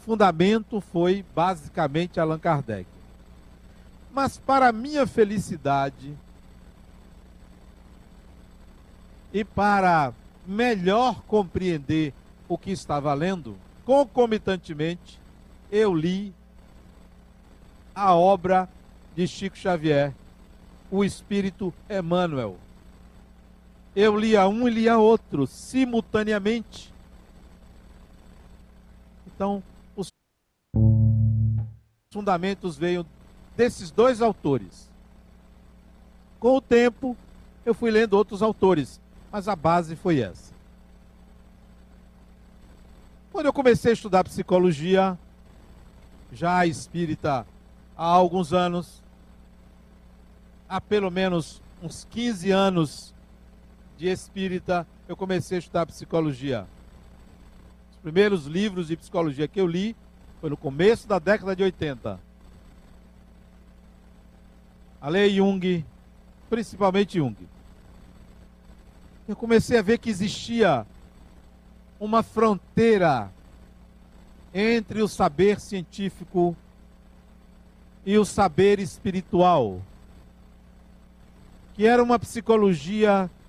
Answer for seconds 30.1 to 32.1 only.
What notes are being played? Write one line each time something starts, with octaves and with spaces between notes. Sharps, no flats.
C#2 A2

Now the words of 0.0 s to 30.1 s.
fundamento foi basicamente Allan Kardec. Mas, para minha felicidade e para melhor compreender o que estava lendo, concomitantemente, eu li a obra de Chico Xavier, O Espírito Emmanuel. Eu li a um e li a outro, simultaneamente. Então, os